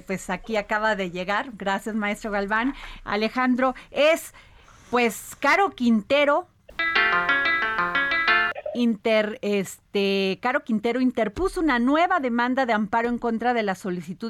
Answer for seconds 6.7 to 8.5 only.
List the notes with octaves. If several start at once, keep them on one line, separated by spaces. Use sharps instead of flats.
E4
A3 F4 G4
F3
C#4
E4
A3
F3
C#4
E4
A3 F4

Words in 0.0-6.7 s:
pues aquí acaba de llegar. Gracias, maestro Galván. Alejandro, es pues Caro Quintero,